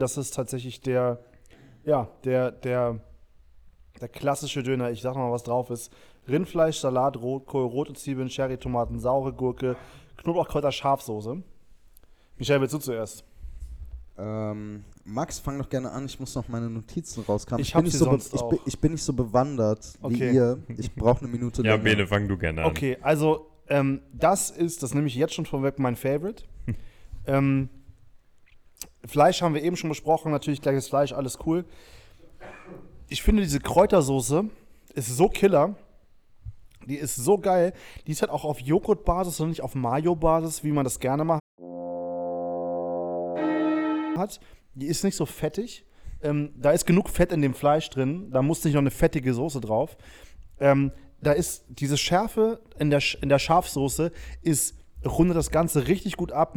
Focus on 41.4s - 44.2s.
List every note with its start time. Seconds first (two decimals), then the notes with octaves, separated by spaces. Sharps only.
41.60 F2
43.36 D#4 A4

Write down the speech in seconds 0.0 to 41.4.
Das ist tatsächlich der, ja, der, der, der klassische Döner. Ich sag mal, was drauf ist. Rindfleisch, Salat, Rotkohl, rote Zwiebeln, Cherrytomaten, saure Gurke, Knoblauchkräuter, Schafsoße. Michael, willst du zuerst? Ähm, Max, fang doch gerne an. Ich muss noch meine Notizen rauskramen. Ich bin hab nicht so ich, bin, ich bin nicht so bewandert Okay. wie ihr. Ich brauche eine Minute ja. Bene, fang du gerne an. Okay, also ähm, das ist, das nehme ich jetzt schon vorweg, mein Favorite. ähm, Fleisch haben wir eben schon besprochen, natürlich gleiches Fleisch, alles cool. Ich finde diese Kräutersoße ist so killer. Die ist so geil. Die ist halt auch auf Joghurtbasis und nicht auf Mayo-Basis, wie man das gerne mal